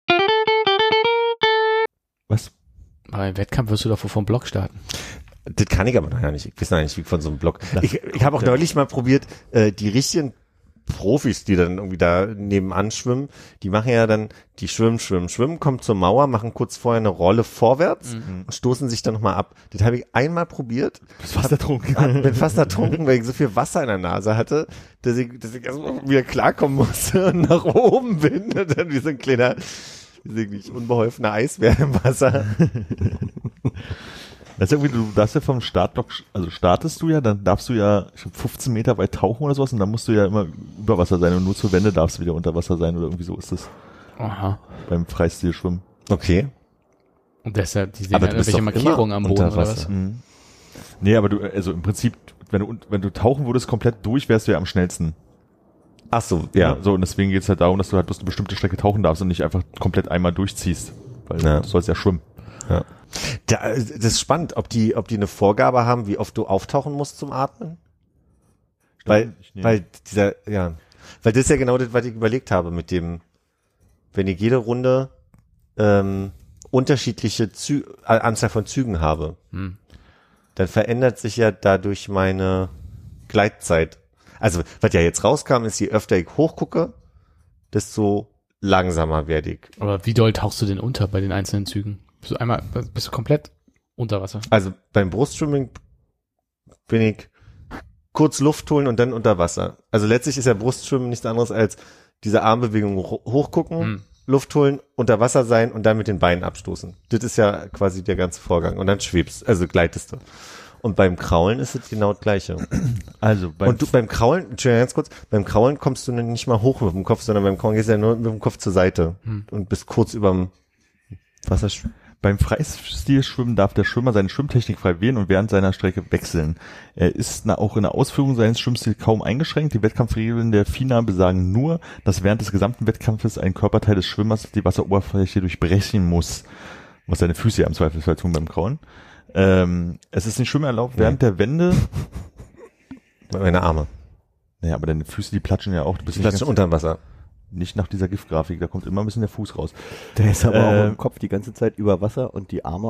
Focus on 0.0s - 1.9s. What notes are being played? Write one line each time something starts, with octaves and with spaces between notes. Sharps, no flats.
F4
G4
A4
A4
G4
A4
A4
A#4
A4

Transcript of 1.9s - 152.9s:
Was? Aber im Wettkampf wirst du doch wohl vom Block starten. Das kann ich aber noch gar nicht. Ich weiß noch nicht, wie von so einem Block. Ich, ich habe auch neulich mal probiert, äh, die richtigen Profis, die dann irgendwie da nebenan schwimmen, die machen ja dann, die schwimmen, schwimmen, schwimmen, kommen zur Mauer, machen kurz vorher eine Rolle vorwärts und stoßen sich dann nochmal ab. Das habe ich einmal probiert, Bist fast ertrunken. hab- bin fast ertrunken, weil ich so viel Wasser in der Nase hatte, dass ich, dass ich erstmal wieder klarkommen musste und nach oben bin und dann wie so ein kleiner, wie so ein unbeholfener Eisbär im Wasser. Das ist irgendwie, du darfst ja vom Startblock, also startest du ja, dann darfst du ja ich glaub, 15 Meter weit tauchen oder sowas und dann musst du ja immer über Wasser sein und nur zur Wende darfst du wieder unter Wasser sein oder irgendwie so ist das Aha. beim Freistilschwimmen. Okay. Und deshalb, die sehen Aber ja irgendwelche Markierungen am Boden oder Wasser. was? Mhm. Nee, aber du, also im Prinzip, wenn du, wenn du tauchen würdest komplett durch, wärst du ja am schnellsten. Ach so, ja. So, und deswegen geht's halt darum, dass du halt bloß eine bestimmte Strecke tauchen darfst und nicht einfach komplett einmal durchziehst. Weil Ja. du sollst ja schwimmen. Ja. Da, das ist spannend, ob die, ob die eine Vorgabe haben, wie oft du auftauchen musst zum Atmen. Weil, Ich nehme- weil dieser, ja, weil das ist ja genau das, was ich überlegt habe mit dem, wenn ich jede Runde ähm, unterschiedliche Zü äh, Anzahl von Zügen habe, Hm. dann verändert sich ja dadurch meine Gleitzeit. Also, was ja jetzt rauskam, ist, je öfter ich hochgucke, desto langsamer werde ich. Aber wie doll tauchst du denn unter bei den einzelnen Zügen? Bist du einmal, bist du komplett unter Wasser? Also beim Brustschwimmen bin ich kurz Luft holen und dann unter Wasser. Also letztlich ist ja Brustschwimmen nichts anderes als diese Armbewegung ho- hochgucken, Hm. Luft holen, unter Wasser sein und dann mit den Beinen abstoßen. Das ist ja quasi der ganze Vorgang. Und dann schwebst, also gleitest du. Und beim Kraulen ist es genau das Gleiche. Also beim, und du beim Kraulen, Entschuldigung, ganz kurz, beim Kraulen kommst du nicht mal hoch mit dem Kopf, sondern beim Kraulen gehst du ja nur mit dem Kopf zur Seite Hm. und bist kurz überm Wasser. Beim Freistilschwimmen darf der Schwimmer seine Schwimmtechnik frei wählen und während seiner Strecke wechseln. Er ist auch in der Ausführung seines Schwimmstils kaum eingeschränkt. Die Wettkampfregeln der FINA besagen nur, dass während des gesamten Wettkampfes ein Körperteil des Schwimmers die Wasseroberfläche durchbrechen muss. Was seine Füße ja im Zweifelsfall tun beim Kraulen. Ähm, es ist nicht Schwimmen erlaubt während der Wende. Meine Arme. Naja, aber deine Füße, die platschen ja auch. Du bist Die platschen ganz, unterm Wasser. Nicht nach dieser Giftgrafik. Da kommt immer ein bisschen der Fuß raus. Der ist aber auch Äh, im Kopf die ganze Zeit über Wasser und die Arme